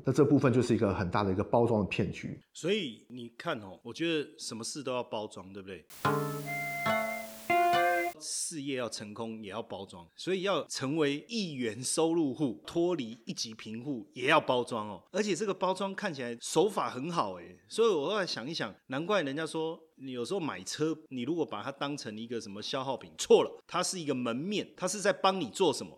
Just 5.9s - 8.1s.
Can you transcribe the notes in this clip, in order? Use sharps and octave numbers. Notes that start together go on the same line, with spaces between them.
D3 G#3 C#4 A4
F5
A3 C#5 F#5
F4 F#4
C5 D5 F#5